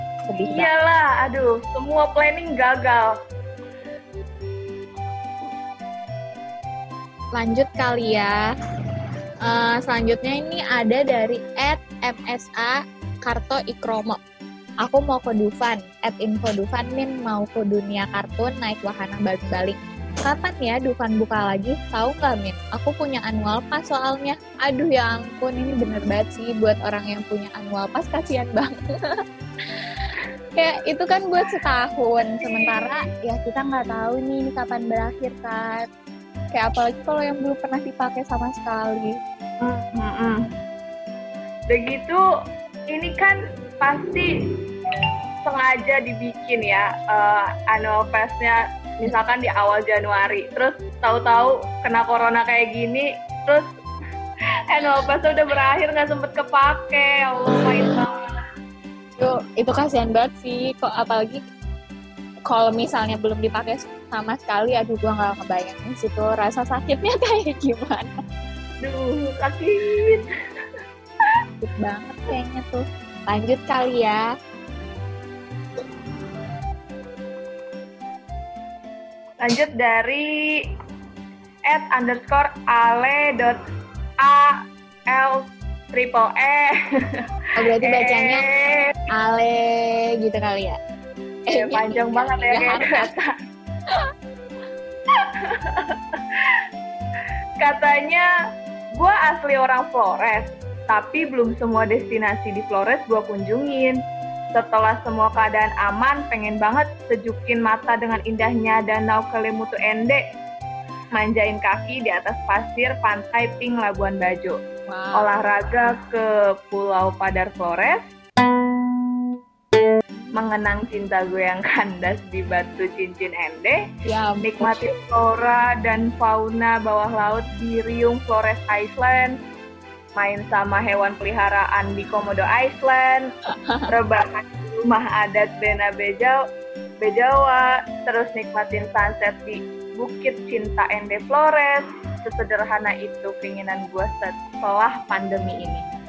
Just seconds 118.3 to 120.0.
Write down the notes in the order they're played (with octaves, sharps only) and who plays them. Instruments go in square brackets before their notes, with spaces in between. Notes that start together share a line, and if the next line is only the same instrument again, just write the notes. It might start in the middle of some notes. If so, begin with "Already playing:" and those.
[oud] B3
A3